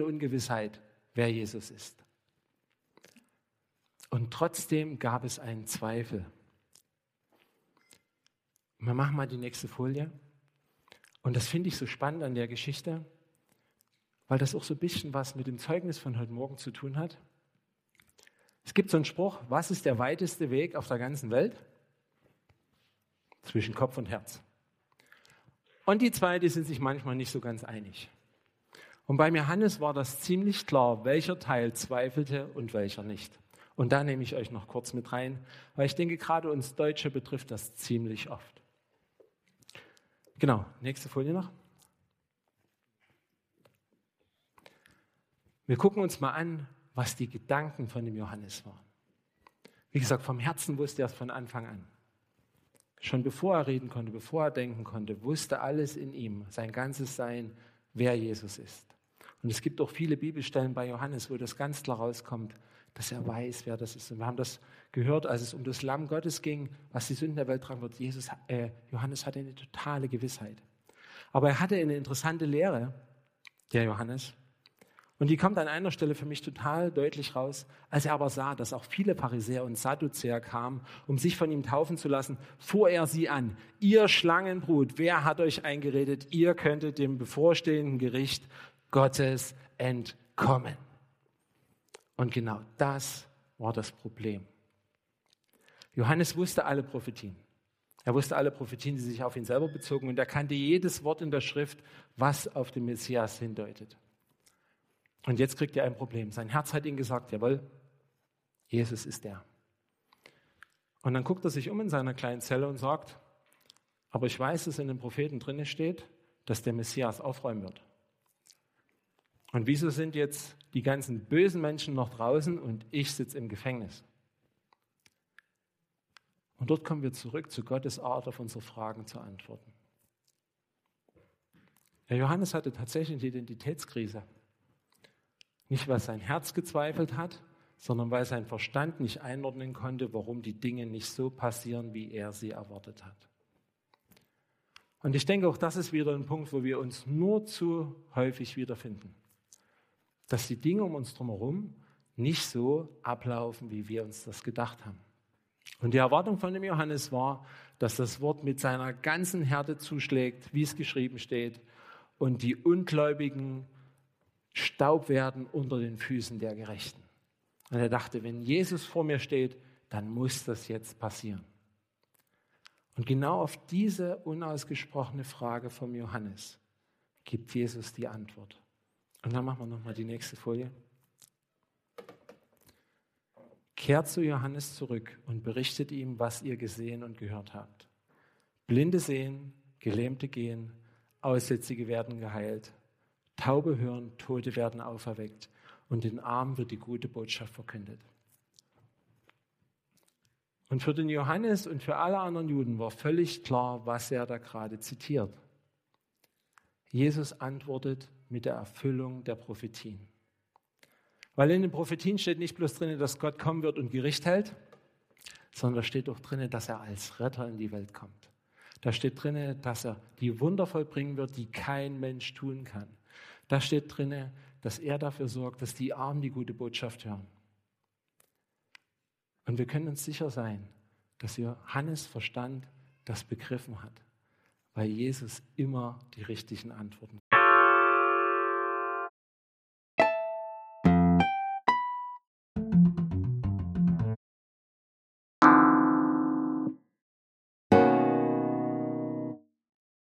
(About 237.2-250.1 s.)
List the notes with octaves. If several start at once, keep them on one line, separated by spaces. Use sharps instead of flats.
F4 G4 A4 C#5
E5 A5
F2
G5
B5
A3
F3
F4
E3
F#2
B2
G2
F2
F3
E2
A2
D3 E3 F3 C4 D#4
B2 D#3 A#3 C#4 F#4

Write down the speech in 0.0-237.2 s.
Ungewissheit, wer Jesus ist. Und trotzdem gab es einen Zweifel. Wir machen mal die nächste Folie. Und das finde ich so spannend an der Geschichte, weil das auch so ein bisschen was mit dem Zeugnis von heute Morgen zu tun hat. Es gibt so einen Spruch, was ist der weiteste Weg auf der ganzen Welt? Zwischen Kopf und Herz. Und die zwei, die sind sich manchmal nicht so ganz einig. Und beim Johannes war das ziemlich klar, welcher Teil zweifelte und welcher nicht. Und da nehme ich euch noch kurz mit rein, weil ich denke, gerade uns Deutsche betrifft das ziemlich oft. Genau, nächste Folie noch. Wir gucken uns mal an, was die Gedanken von dem Johannes waren. Wie gesagt, vom Herzen wusste er es von Anfang an. Schon bevor er reden konnte, bevor er denken konnte, wusste alles in ihm, sein ganzes Sein, wer Jesus ist. Und es gibt auch viele Bibelstellen bei Johannes, wo das ganz klar rauskommt, dass er weiß, wer das ist. Und wir haben das gehört, als es um das Lamm Gottes ging, was die Sünden der Welt tragen wird. Jesus, äh, Johannes hatte eine totale Gewissheit. Aber er hatte eine interessante Lehre, der Johannes. Und die kommt an einer Stelle für mich total deutlich raus. Als er aber sah, dass auch viele Pharisäer und Sadduzäer kamen, um sich von ihm taufen zu lassen, fuhr er sie an. Ihr Schlangenbrut, wer hat euch eingeredet, ihr könntet dem bevorstehenden Gericht Gottes entkommen? Und genau das war das Problem. Johannes wusste alle Prophetien. Er wusste alle Prophetien, die sich auf ihn selber bezogen und er kannte jedes Wort in der Schrift, was auf den Messias hindeutet. Und jetzt kriegt er ein Problem. Sein Herz hat ihm gesagt, jawohl, Jesus ist der. Und dann guckt er sich um in seiner kleinen Zelle und sagt, aber ich weiß, dass in den Propheten drinne steht, dass der Messias aufräumen wird. Und wieso sind jetzt die ganzen bösen Menschen noch draußen und ich sitze im Gefängnis? Und dort kommen wir zurück zu Gottes Art, auf unsere Fragen zu antworten. Herr Johannes hatte tatsächlich eine Identitätskrise. Nicht, weil sein Herz gezweifelt hat, sondern weil sein Verstand nicht einordnen konnte, warum die Dinge nicht so passieren, wie er sie erwartet hat. Und ich denke, auch das ist wieder ein Punkt, wo wir uns nur zu häufig wiederfinden. Dass die Dinge um uns drumherum nicht so ablaufen, wie wir uns das gedacht haben. Und die Erwartung von dem Johannes war, dass das Wort mit seiner ganzen Härte zuschlägt, wie es geschrieben steht, und die Ungläubigen Staub werden unter den Füßen der Gerechten. Und er dachte, wenn Jesus vor mir steht, dann muss das jetzt passieren. Und genau auf diese unausgesprochene Frage vom Johannes gibt Jesus die Antwort. Und dann machen wir nochmal die nächste Folie. Kehrt zu Johannes zurück und berichtet ihm, was ihr gesehen und gehört habt. Blinde sehen, Gelähmte gehen, Aussätzige werden geheilt, Taube hören, Tote werden auferweckt und den Armen wird die gute Botschaft verkündet. Und für den Johannes und für alle anderen Juden war völlig klar, was er da gerade zitiert. Jesus antwortet mit der Erfüllung der Prophetien. Weil in den Prophetien steht nicht bloß drin, dass Gott kommen wird und Gericht hält, sondern da steht auch drin, dass er als Retter in die Welt kommt. Da steht drin, dass er die Wunder vollbringen wird, die kein Mensch tun kann. Da steht drin, dass er dafür sorgt, dass die Armen die gute Botschaft hören. Und wir können uns sicher sein, dass Johannes Verstand das begriffen hat, weil Jesus immer die richtigen Antworten